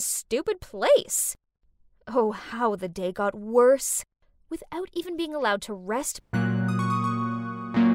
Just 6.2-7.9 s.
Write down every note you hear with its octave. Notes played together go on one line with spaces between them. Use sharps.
A#2 F#3 A#3 F#6
D#6
C#6
D#6
C#6
A#2 F#3 A#3